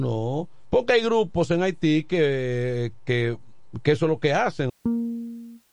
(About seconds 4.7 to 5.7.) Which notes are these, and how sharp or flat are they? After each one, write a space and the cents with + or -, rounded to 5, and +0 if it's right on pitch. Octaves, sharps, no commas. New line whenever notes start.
A#3 +0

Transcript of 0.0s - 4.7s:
no. Porque hay grupos en Haití que, que, que eso es lo que hacen,